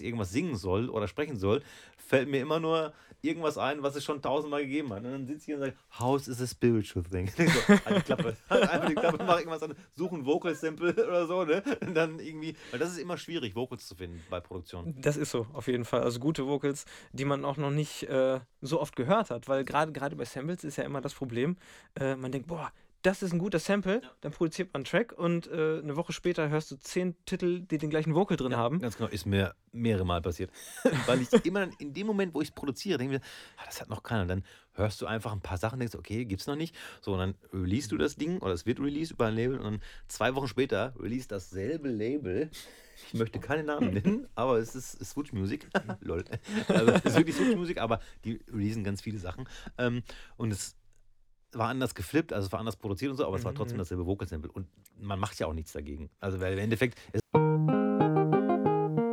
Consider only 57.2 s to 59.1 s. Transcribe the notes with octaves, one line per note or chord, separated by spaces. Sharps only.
D#3 A#4
G#3 C4
D#3 G#4
G4
G#3 C4 G4
F4
D#3 G#4
A#3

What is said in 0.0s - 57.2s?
irgendwas singen soll oder sprechen soll, fällt mir immer nur irgendwas ein, was es schon tausendmal gegeben hat. Und dann sitze ich hier und sage, House is a spiritual thing. so, halt die Klappe. Halt einfach die Klappe, mach irgendwas an, suche ein Vocal-Sample oder so, ne? Und dann irgendwie, weil das ist immer schwierig, Vocals zu finden bei Produktion. Das ist so, auf jeden Fall. Also gute Vocals, die man auch noch nicht äh, so oft gehört hat, weil gerade gerade bei Samples ist ja immer das Problem, äh, man denkt, boah, das ist ein guter Sample, dann produziert man einen Track und äh, eine Woche später hörst du zehn Titel, die den gleichen Vocal drin haben. Ganz genau, ist mir mehrere Mal passiert. Weil ich immer dann in dem Moment, wo ich es produziere, denke mir, ah, das hat noch keiner. Und dann hörst du einfach ein paar Sachen, denkst, okay, gibt's noch nicht. So, und dann release du das Ding oder es wird released über ein Label und dann zwei Wochen später release dasselbe Label. Ich möchte keine Namen nennen, aber es ist Switch Music. Lol. Also, es ist wirklich Switch Music, aber die releasen ganz viele Sachen. Ähm, und es war anders geflippt, also es war anders produziert und so, aber es war trotzdem dasselbe Vocal-Sample. Und man macht ja auch nichts dagegen. Also weil im Endeffekt, es